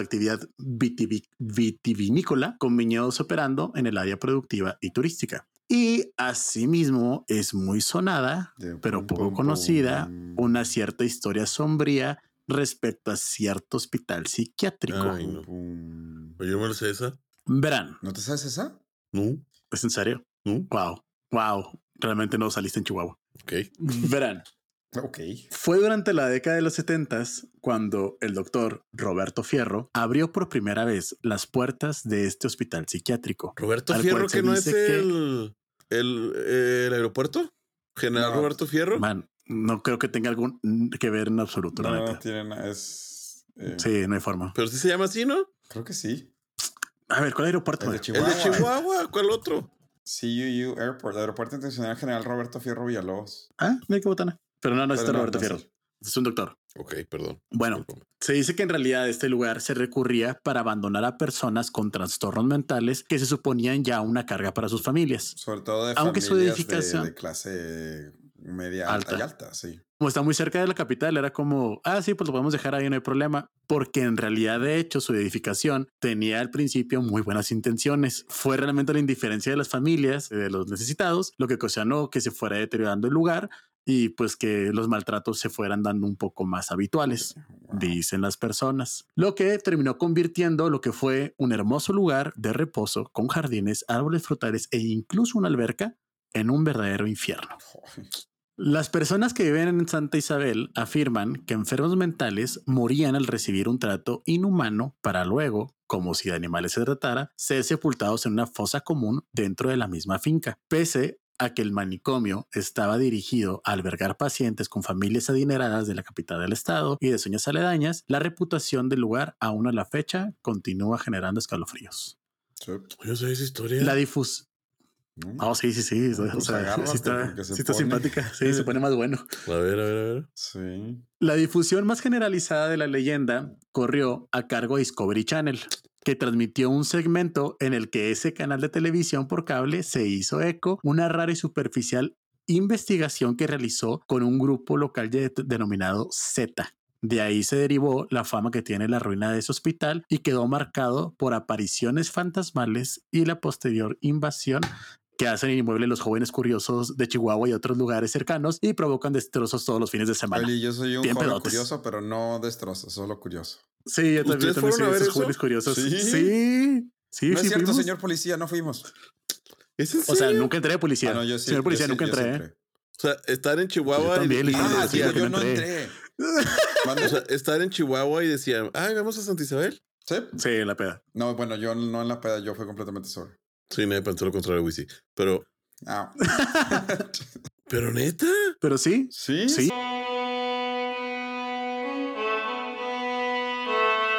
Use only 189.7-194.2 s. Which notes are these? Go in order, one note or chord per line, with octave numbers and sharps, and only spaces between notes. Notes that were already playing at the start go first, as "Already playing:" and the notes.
Already playing: B3
B3
B3
C#4
A3
B3
B3
A3